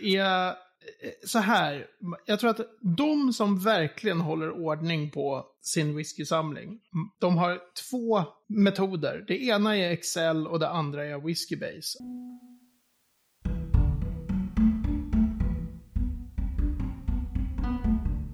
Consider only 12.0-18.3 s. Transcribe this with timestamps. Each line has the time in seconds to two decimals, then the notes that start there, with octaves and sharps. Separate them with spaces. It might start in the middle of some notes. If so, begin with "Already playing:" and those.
Already playing: B3
13.45 E3
13.74 D3
14.02 E3
14.29 F#3
14.57 A3
14.84 D4
15.13 A3
15.40 E3
15.96 B3
16.38 C4
16.58 D4
16.80 C4
17.08 B3
17.35 C4
17.58 C4
17.63 B3
17.84 A3
18.05 D3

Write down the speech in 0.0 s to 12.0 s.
är eh, så här. Jag tror att de som verkligen håller ordning på sin whiskysamling, de har två metoder. Det ena är Excel och det andra är Whiskybase.